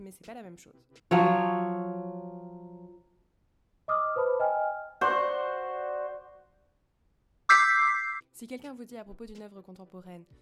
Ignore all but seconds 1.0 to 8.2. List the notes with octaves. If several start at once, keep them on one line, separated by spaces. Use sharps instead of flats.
F3 F#3 C#5
D#5 D6 D#6 F6
B4 C5 A5 B5
D#5 G5 G#5 F6
F#4 C5 D5 C#6
D6 E6 G6 B6 C7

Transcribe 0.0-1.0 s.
mais c'est pas la même chose.